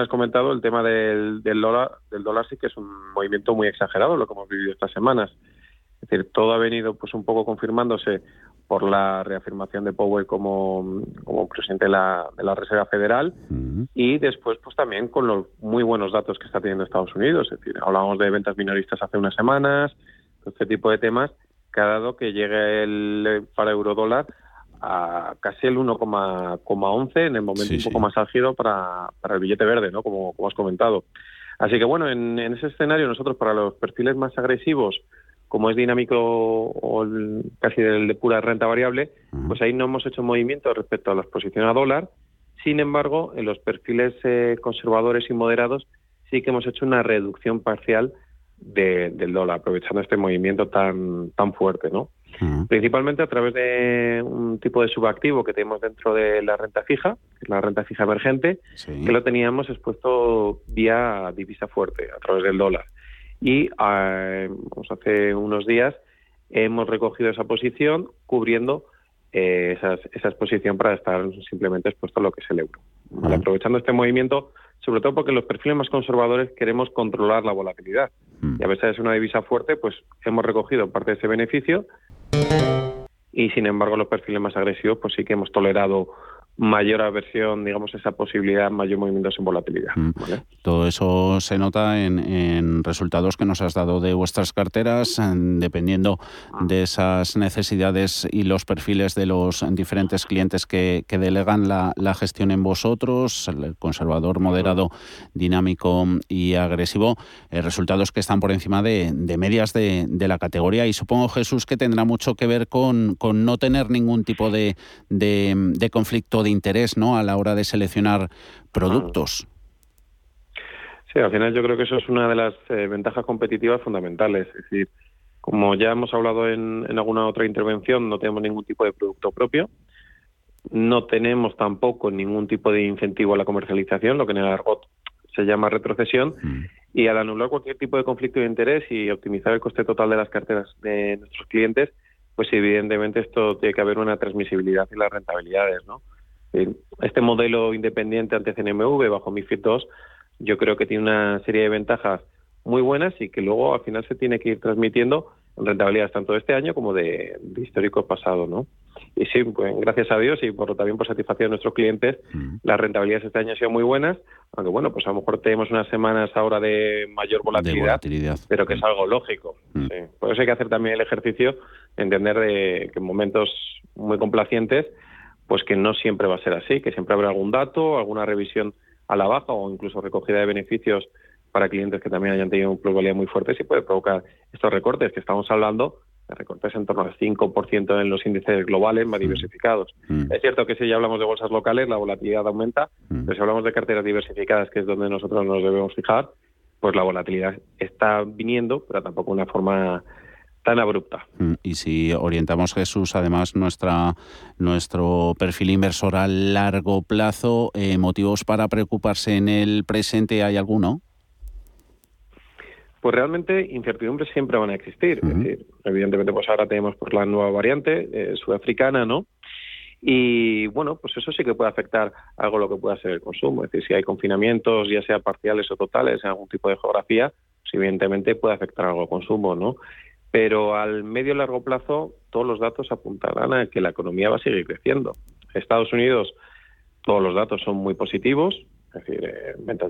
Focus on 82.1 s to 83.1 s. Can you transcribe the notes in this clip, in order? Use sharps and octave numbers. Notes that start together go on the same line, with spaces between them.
D3
A#3
D#3
C3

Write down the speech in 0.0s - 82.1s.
has comentado, el tema del, del, dólar, del dólar sí que es un movimiento muy exagerado, lo que hemos vivido estas semanas. Es decir, todo ha venido pues un poco confirmándose por la reafirmación de Powell como, como presidente de la, de la Reserva Federal y después pues también con los muy buenos datos que está teniendo Estados Unidos. Es decir, hablábamos de ventas minoristas hace unas semanas, este tipo de temas que ha dado que llegue el para euro dólar a casi el 1,11 en el momento un poco más álgido para, para el billete verde, ¿no? Como, como has comentado. Así que bueno, en, en ese escenario nosotros para los perfiles más agresivos como es dinámico o casi de, pura renta variable, pues ahí no hemos hecho movimiento respecto a la exposición a dólar. Sin embargo, en los perfiles eh, conservadores y moderados sí que hemos hecho una reducción parcial del dólar, aprovechando este movimiento tan, tan fuerte, ¿no? Principalmente a través de un tipo de subactivo que tenemos dentro de la renta fija, la renta fija emergente, que lo teníamos expuesto vía divisa fuerte, a través del dólar. Y eh, pues hace unos días hemos recogido esa posición cubriendo eh, esa exposición para estar simplemente expuesto a lo que es el euro. Aprovechando este movimiento, sobre todo porque los perfiles más conservadores queremos controlar la volatilidad. Y a veces es una divisa fuerte, pues hemos recogido parte de ese beneficio